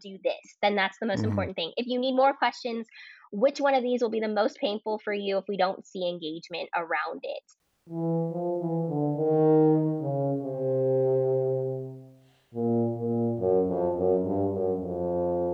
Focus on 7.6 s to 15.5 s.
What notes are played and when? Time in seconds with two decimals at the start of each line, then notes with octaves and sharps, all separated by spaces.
7.89 E3
8.31 F3
8.59 E3
8.88 D3
9.16 D#3
10.00 C#3
10.42 C3
12.54 A#2
12.97 A#2
13.39 F#2
13.68 F2
13.96 F#2
14.24 G2
14.53 F#2
14.81 F2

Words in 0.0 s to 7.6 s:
do this. Then that's the most mm. important thing. If you need more questions, which one of these will be the most painful for you if we don't see engagement around it?